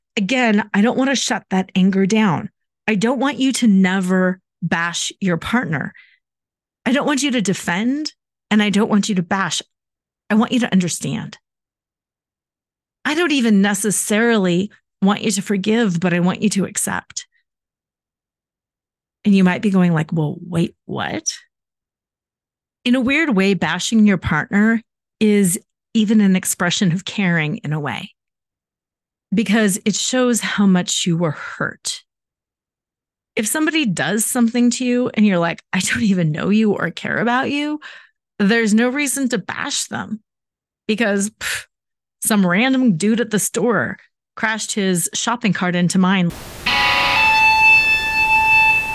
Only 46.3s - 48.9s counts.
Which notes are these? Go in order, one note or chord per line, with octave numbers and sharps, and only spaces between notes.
B3 C#4
A5